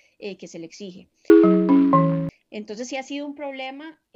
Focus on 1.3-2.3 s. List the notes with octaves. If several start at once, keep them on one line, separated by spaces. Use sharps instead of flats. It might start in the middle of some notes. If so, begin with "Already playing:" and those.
Already playing: E4 G#4
F#3
C#4
E3